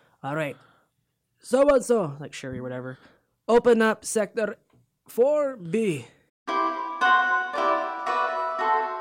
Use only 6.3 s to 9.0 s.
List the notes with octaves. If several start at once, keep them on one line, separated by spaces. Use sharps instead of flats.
E4 G4 C5
F#4 C5 F#5
E4 G4 B4 D5
F#4 B4 D5 E5
F#4 A4 C5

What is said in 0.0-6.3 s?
all right, so and so, like Shuri, whatever, open up sector four B.